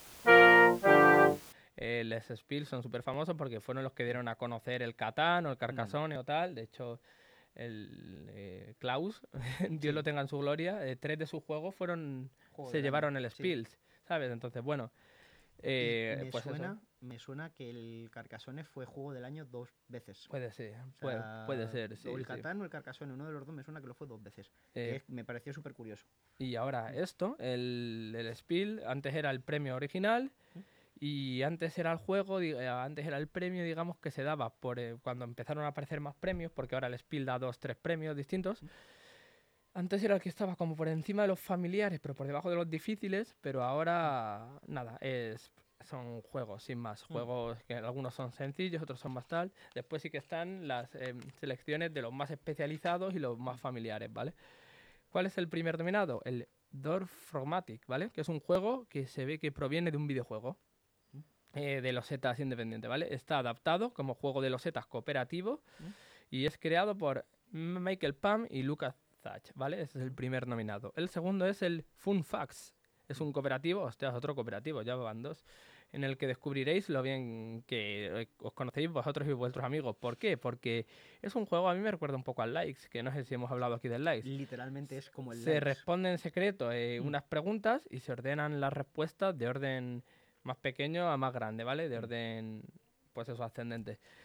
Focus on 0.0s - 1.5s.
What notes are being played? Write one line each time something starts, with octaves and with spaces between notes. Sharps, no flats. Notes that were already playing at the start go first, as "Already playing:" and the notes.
A#2 F3 A#3 A#4
G2 D3 F3 G3 G4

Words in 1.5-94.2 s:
eh, los Spiel son súper famosos porque fueron los que dieron a conocer el Catán o el Carcassonne o tal. De hecho, el eh, Klaus, Dios lo tenga en su gloria, eh, tres de sus juegos fueron Juego se llevaron el sí. Spiels, ¿sabes? Entonces, bueno, eh, me, pues eso. suena, me suena que el Carcassonne fue juego del año dos veces. Puede ser, O puede, sea, puede ser, sí. O el sí. Catán o el Carcassonne, uno de los dos me suena que lo fue dos veces. Eh, es- me pareció súper curioso. Y ahora esto, el, el Spiel, antes era el premio original y antes era el juego, eh, antes era el premio, digamos, que se daba por eh, cuando empezaron a aparecer más premios, porque ahora el Spiel da dos, tres premios distintos. Antes era el que estaba como por encima de los familiares, pero por debajo de los difíciles, pero ahora nada, es son juegos sin más, juegos que algunos son sencillos, otros son más tal. Después sí que están las em, selecciones de los más especializados y los más familiares, ¿vale? ¿Cuál es el primer nominado? El Dorfromatic, ¿vale? Que es un juego que se ve que proviene de un videojuego eh, de losetas independiente, ¿vale? Está adaptado como juego de losetas cooperativo y es creado por Michael Pam y Lucas ¿vale? Ese es el primer nominado. El segundo es el Fun Facts. Es un cooperativo, hostias, otro cooperativo, ya van dos, en el que descubriréis lo bien que eh, os conocéis vosotros y vuestros amigos. ¿Por qué? Porque es un juego, a mí me recuerda un poco al Likes, que no sé si hemos hablado aquí del Likes. Literalmente es como el Se Likes. responde en secreto eh, Mm. unas preguntas y se ordenan las respuestas de orden más pequeño a más grande, ¿vale? De Mm. orden, pues eso, ascendente.